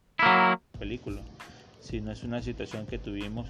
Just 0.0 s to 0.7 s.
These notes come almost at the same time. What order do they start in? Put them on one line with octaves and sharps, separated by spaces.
E4 A#3 F#3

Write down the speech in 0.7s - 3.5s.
película, sino es una situación que tuvimos